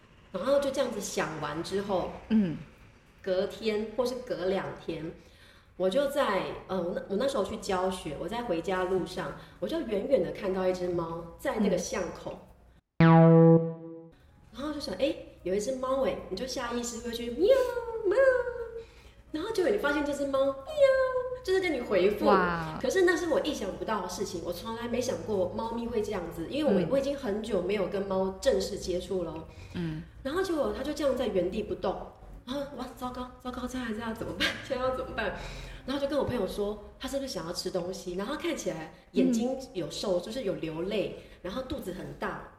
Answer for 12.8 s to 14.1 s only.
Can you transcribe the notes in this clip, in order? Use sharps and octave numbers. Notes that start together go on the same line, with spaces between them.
E3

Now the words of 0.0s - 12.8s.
然后就这样子想完之后，嗯隔天或是隔两天，我就在呃，我那我那时候去教学，我在回家路上，我就远远的看到一只猫在那个巷口，